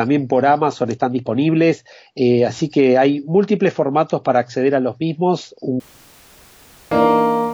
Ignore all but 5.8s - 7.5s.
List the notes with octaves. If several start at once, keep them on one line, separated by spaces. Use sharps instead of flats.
E3 A#3 D4 D#4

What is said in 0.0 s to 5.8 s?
también por Amazon están disponibles, eh, así que hay múltiples formatos para acceder a los mismos, un